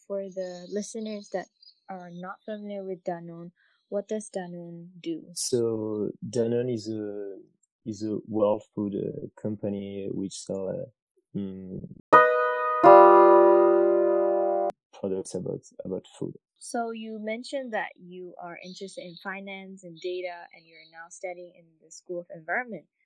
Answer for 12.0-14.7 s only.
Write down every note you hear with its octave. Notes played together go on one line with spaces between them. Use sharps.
B4 D#5
G3 F4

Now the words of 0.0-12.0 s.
For the listeners that are not familiar with Danone, what does Danone do? So Danone is a is a world food uh, company which sell uh, mm,